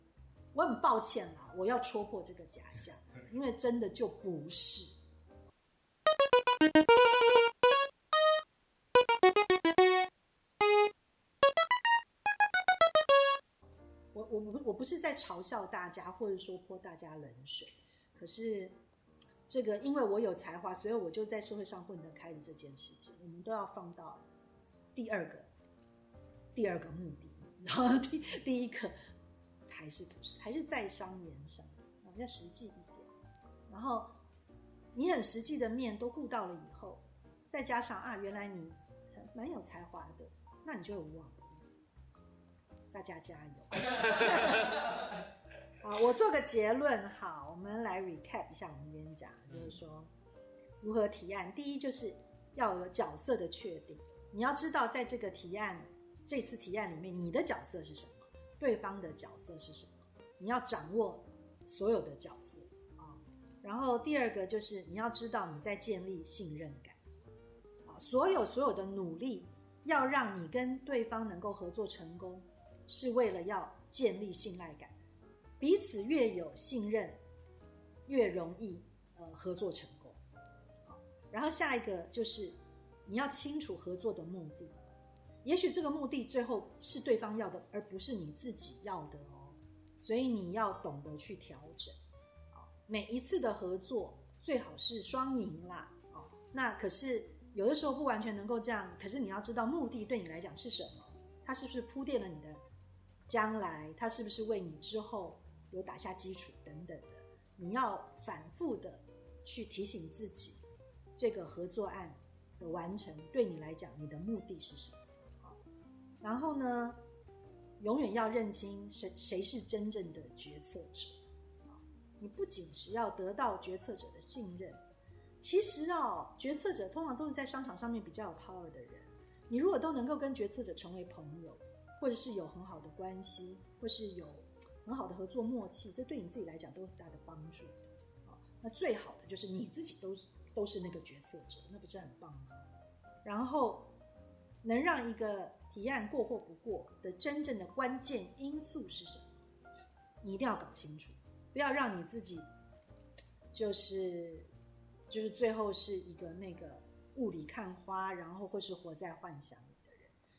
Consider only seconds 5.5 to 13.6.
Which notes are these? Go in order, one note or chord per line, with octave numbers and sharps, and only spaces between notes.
D#5
C#5
B4
B4
D#4
D#4
A#4
B4
A#4
B4
A#4
B4
A#4
B4
C#5
D#5
B4
A#4
F#4
G#4
F#4
E4
F#4
G#4
C#5
E5
B5
A#5
G#5
G#5
F#5
F#5
E5
D#5
C#5